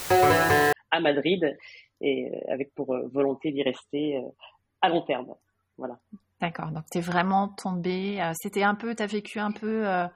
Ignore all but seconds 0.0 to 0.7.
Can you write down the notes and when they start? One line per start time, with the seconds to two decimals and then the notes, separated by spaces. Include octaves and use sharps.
0.10 F#3
0.23 D3
0.30 E3
0.50 D3